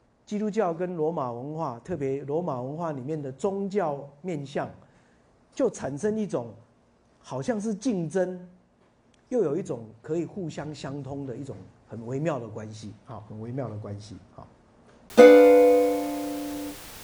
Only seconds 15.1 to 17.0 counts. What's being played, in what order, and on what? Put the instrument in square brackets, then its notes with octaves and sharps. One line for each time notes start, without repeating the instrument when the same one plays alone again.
[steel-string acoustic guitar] D4 G#4 B4 C5 F5 F#5